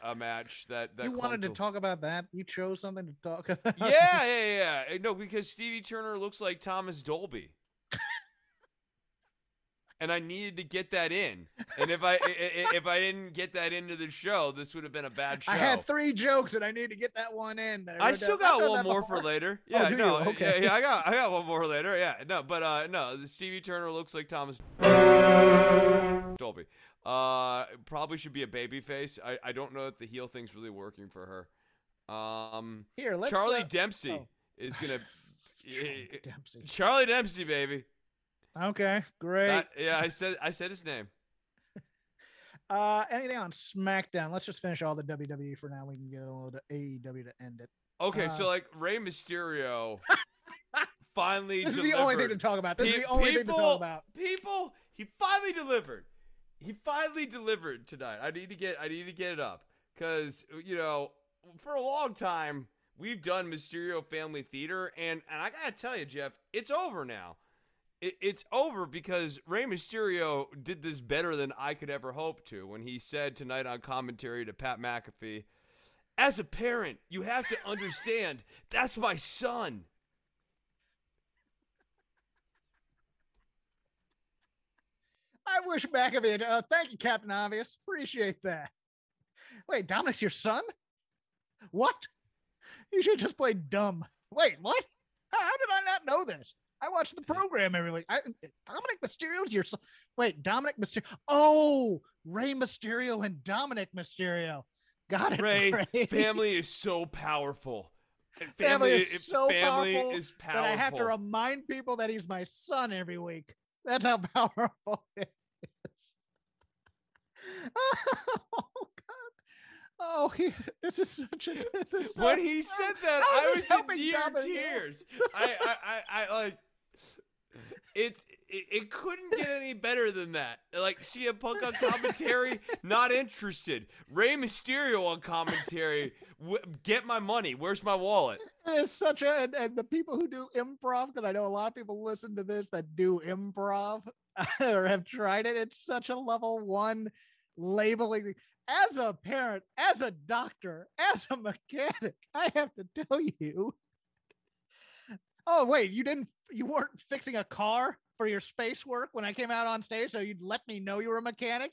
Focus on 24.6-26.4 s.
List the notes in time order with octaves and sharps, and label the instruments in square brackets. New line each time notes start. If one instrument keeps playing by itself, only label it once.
[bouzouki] B2 G3 C4 [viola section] F#3